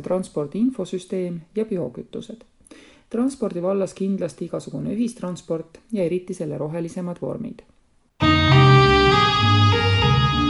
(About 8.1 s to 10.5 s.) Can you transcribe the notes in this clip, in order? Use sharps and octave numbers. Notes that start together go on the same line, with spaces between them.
F2 D3 F3 A#3 D#4
C3 F3 G#3 D4 G4
C2 A#2 G#3 D4
A#2 F3 C4 G#4
G#2 F3 A#3 D4
G2 F3 C4 A#4
D2 C3 F3 G#3 G#4
A#3 D4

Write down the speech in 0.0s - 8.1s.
transpordi infosüsteem ja biokütused transpordi vallas kindlasti igasugune ühistransport ja eriti selle rohelisemad vormid.